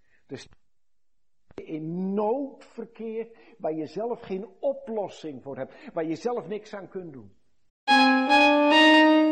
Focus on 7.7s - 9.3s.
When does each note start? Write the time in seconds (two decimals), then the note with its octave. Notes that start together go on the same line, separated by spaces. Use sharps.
7.88 C4 G#5
8.30 D4 G#5
8.71 D#4 A#5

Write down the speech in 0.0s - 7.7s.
Dus in nood verkeert, waar je zelf geen oplossing voor hebt, waar je zelf niks aan kunt doen.